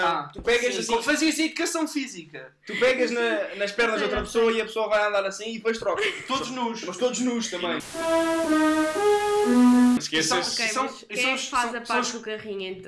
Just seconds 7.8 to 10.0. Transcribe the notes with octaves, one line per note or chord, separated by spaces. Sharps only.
E4
D#4
G#4
B3